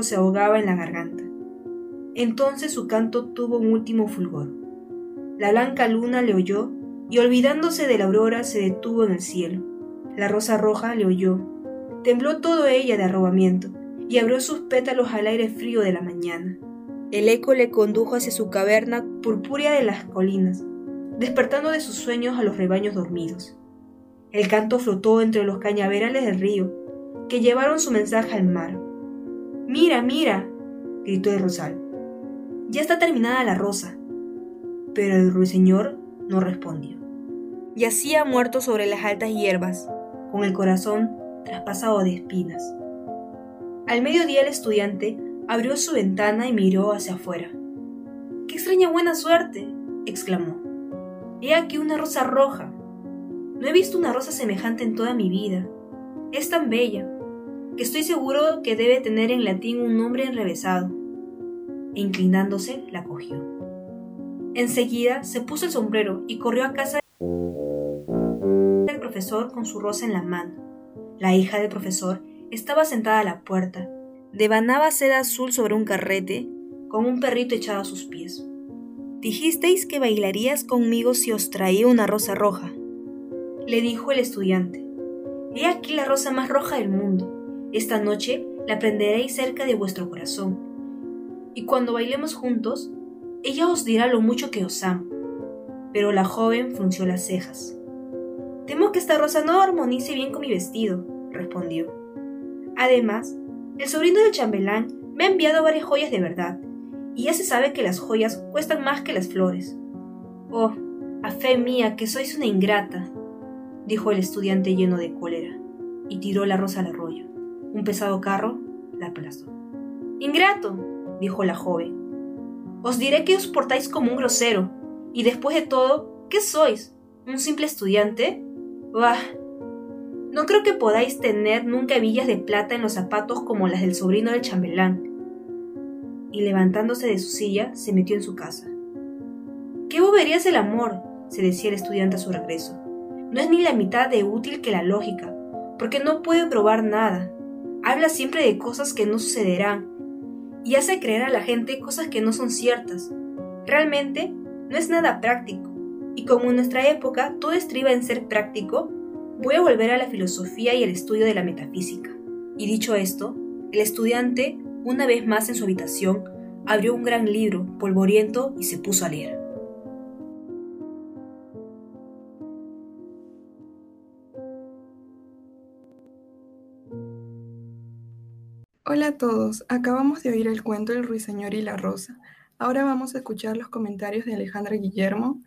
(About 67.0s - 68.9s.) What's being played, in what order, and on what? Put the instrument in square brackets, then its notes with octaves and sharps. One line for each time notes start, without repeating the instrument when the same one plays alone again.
[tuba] F2
D2
A#1
G2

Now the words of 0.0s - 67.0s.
se ahogaba en la garganta. Entonces su canto tuvo un último fulgor. La blanca luna le oyó y olvidándose de la aurora se detuvo en el cielo. La rosa roja le oyó. Tembló todo ella de arrobamiento y abrió sus pétalos al aire frío de la mañana. El eco le condujo hacia su caverna purpúrea de las colinas, despertando de sus sueños a los rebaños dormidos. El canto flotó entre los cañaverales del río, que llevaron su mensaje al mar. Mira, mira, gritó el rosal. Ya está terminada la rosa. Pero el ruiseñor no respondió. Yacía muerto sobre las altas hierbas, con el corazón traspasado de espinas. Al mediodía el estudiante Abrió su ventana y miró hacia afuera. ¡Qué extraña buena suerte! exclamó. He aquí una rosa roja. No he visto una rosa semejante en toda mi vida. Es tan bella, que estoy seguro que debe tener en latín un nombre enrevesado. E inclinándose, la cogió. Enseguida se puso el sombrero y corrió a casa